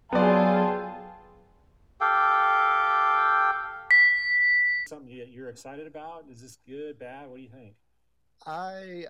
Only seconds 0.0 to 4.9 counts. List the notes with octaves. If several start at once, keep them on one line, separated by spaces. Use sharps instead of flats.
F#3 B3 F4 G#4 A4 D5 G5 A5
G4 A4 F5 G5
B6